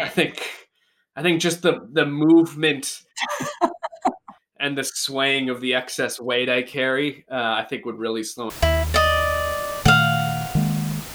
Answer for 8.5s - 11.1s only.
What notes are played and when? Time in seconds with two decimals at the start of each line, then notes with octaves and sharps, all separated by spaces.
8.62 D#2 E4
8.94 D5 D#5
9.85 A#2 D#3 A3 F5 F#5
10.55 D#3 G#3 A#3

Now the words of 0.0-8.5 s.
i think i think just the the movement and the swaying of the excess weight i carry uh, i think would really slow